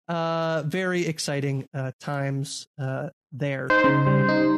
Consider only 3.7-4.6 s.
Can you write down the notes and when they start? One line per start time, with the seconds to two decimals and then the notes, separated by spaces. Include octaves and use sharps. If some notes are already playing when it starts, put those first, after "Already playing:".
Already playing: D#4 C5
3.84 C#3
4.07 G3 C5
4.29 D#4